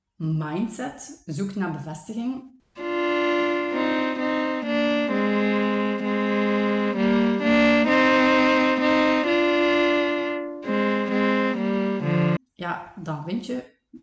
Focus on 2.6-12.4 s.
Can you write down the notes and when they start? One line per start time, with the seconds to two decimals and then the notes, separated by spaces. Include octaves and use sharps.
2.81 D4 F4
3.73 C4 D#4
4.20 C4 D#4
4.66 A#3 D4
5.12 G#3 C4
6.04 G#3 C4
6.96 G3 A#3
7.43 A#3 D4
7.89 C4 D#4
8.81 C4 D#4
9.27 D4 F4
10.65 G#3 C4
11.11 G#3 C4
11.57 G3 A#3
12.04 D3 F3